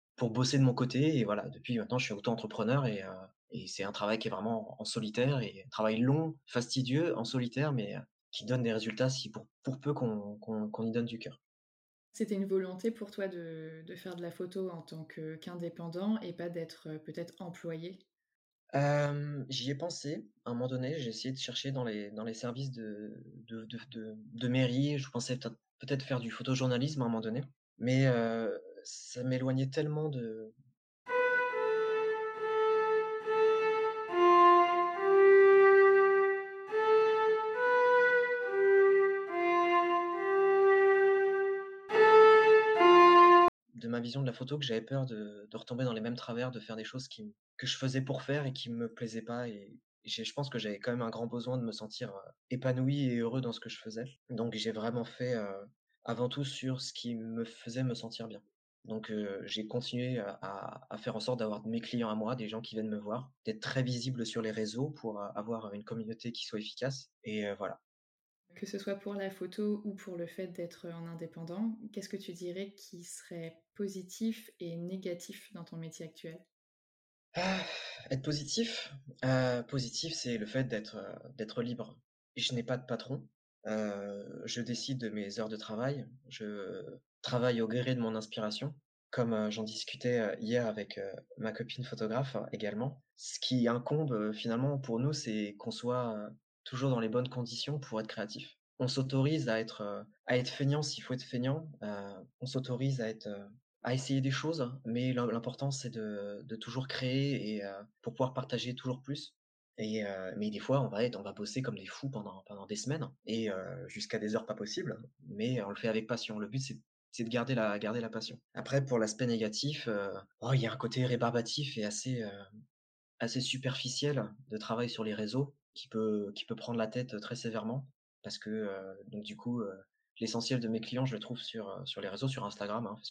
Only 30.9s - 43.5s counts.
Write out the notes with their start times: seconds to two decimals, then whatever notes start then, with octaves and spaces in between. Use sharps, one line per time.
31.08 B4
31.52 A4
32.38 A4
33.24 A4
34.11 F4
34.98 G4
36.70 A4
37.57 B4
38.45 G4
39.31 F4
40.17 G4
41.91 A4
42.77 F4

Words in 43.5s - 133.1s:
ma vision de la photo que j'avais peur de, retomber dans les mêmes travers, de faire des choses que je faisais pour faire et qui me plaisaient pas je pense que j'avais quand même un grand besoin de me sentir euh, épanoui et heureux dans ce que je faisais. Donc j'ai vraiment fait euh, avant tout sur ce qui me faisait me sentir bien. Donc euh, j'ai continué à, à, faire en sorte d'avoir mes clients à moi, des gens qui viennent me voir, d'être très visible sur les réseaux pour avoir une communauté qui soit efficace. Et voilà. Que ce soit pour la photo ou pour le fait d'être en indépendant, qu'est-ce que tu dirais qui serait positif et négatif dans ton métier actuel? Ah, être positif, euh, positif, c'est le fait d'être euh, d'être libre. Je n'ai pas de patron. Euh, je décide de mes heures de travail. Je travaille au gré de mon inspiration, comme j'en discutais hier avec ma copine photographe également. Ce qui incombe finalement pour nous, c'est qu'on soit toujours dans les bonnes conditions pour être créatif. On s'autorise à être à être feignant s'il faut être feignant. on s'autorise à être à essayer des choses, mais l'important c'est de, de, toujours créer et euh, pour pouvoir partager toujours plus. Et euh, mais des fois, on va être, on va bosser comme des fous pendant pendant des semaines et euh, jusqu'à des heures pas possibles. Mais on le fait avec passion. Le but c'est c'est de garder la garder la passion. Après, pour l'aspect négatif, euh, oh, il y a un côté rébarbatif et assez euh, assez superficiel de travail sur les réseaux qui peut qui peut prendre la tête très sévèrement parce que euh, donc du coup l'essentiel de mes clients je le trouve sur sur les réseaux sur Instagram hein, parce